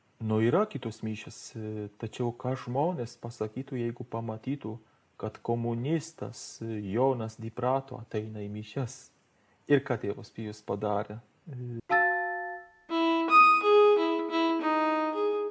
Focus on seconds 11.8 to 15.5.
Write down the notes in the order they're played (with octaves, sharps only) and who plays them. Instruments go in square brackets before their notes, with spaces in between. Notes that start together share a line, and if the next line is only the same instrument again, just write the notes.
[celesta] F#4 F5 A5 E6 A6
[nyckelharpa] E4
D#6
G#4
E4
E4
D#4
G#4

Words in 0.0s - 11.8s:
Nu yra kitos mišės, e, tačiau ką žmonės pasakytų, jeigu pamatytų, kad komunistas e, Jonas Diprato ateina į mišes. Ir ką tėvas Pijus padarė? E,